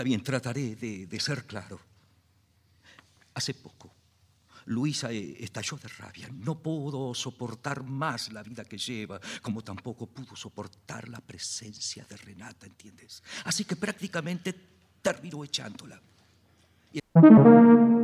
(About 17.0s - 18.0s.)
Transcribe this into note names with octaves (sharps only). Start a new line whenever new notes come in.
E3
D#4
A3
C#3
A#3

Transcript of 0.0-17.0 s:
bien, trataré de, de ser claro. Hace poco, Luisa eh, estalló de rabia. No pudo soportar más la vida que lleva, como tampoco pudo soportar la presencia de Renata, ¿entiendes? Así que prácticamente terminó echándola. Y